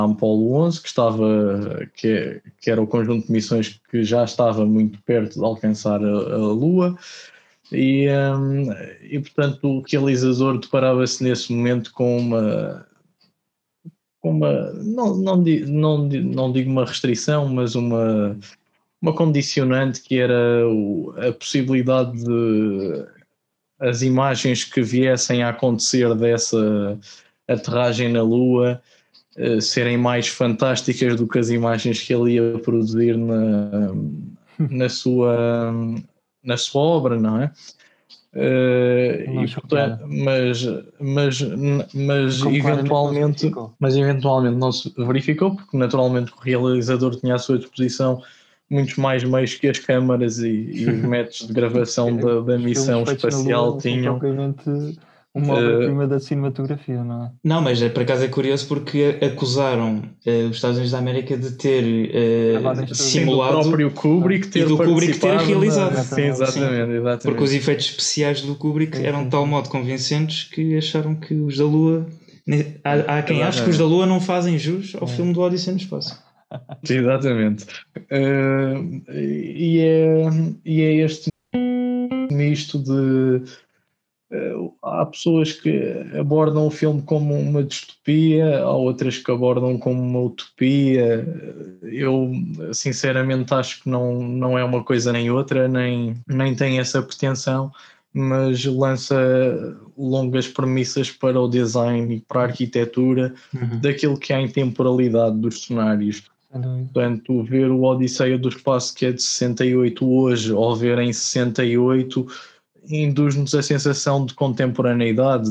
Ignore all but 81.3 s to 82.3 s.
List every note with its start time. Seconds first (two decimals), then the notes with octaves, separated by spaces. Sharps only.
81.54 B3
82.11 C4